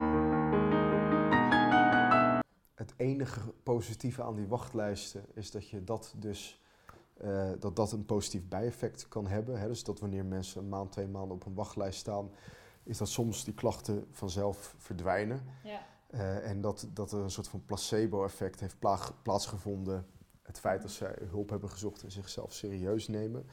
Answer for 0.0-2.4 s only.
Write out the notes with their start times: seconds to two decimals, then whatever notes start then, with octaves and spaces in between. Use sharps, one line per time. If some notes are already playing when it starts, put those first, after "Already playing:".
Already playing: D#2 D#3 B5
0.13 D#3
0.32 D#2
0.53 G#3
0.71 D#4
0.92 G#3
1.12 D#4
1.31 B2 A#5 A#6
1.51 D#4 G#5 G#6
1.71 D#4 F#5 F#6
1.91 B2 F#5 F#6
2.11 B2 E5 E6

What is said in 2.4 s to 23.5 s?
het enige positieve aan die wachtlijsten is dat je dat dus eh, dat dat een positief bijeffect kan hebben. Hè? Dus dat wanneer mensen een maand, twee maanden op een wachtlijst staan, is dat soms die klachten vanzelf verdwijnen. Ja. Eh, en dat, dat er een soort van placebo-effect heeft pla- plaatsgevonden. Het feit dat zij hulp hebben gezocht en zichzelf serieus nemen.